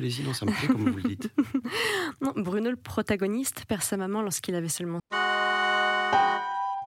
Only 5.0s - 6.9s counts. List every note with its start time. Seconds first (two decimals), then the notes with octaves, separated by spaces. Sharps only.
5.12 G#3 F#4 D#5 F#5 C6
6.13 G5 B5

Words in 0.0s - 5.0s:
allez-y, non, ça me plaît comme vous le dites. Non, Bruno, le protagoniste, perd sa maman lorsqu'il avait seulement